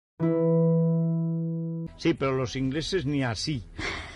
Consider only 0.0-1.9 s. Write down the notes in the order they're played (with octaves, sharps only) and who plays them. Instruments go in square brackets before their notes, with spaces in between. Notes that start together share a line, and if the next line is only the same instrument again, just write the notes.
[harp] E3 E4